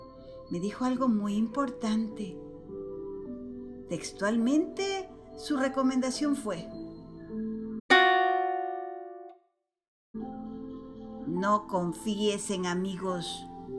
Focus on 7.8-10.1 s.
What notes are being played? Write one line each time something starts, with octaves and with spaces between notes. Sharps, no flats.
F4 F#4 D5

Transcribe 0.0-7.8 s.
Me dijo algo muy importante. Textualmente, su recomendación fue,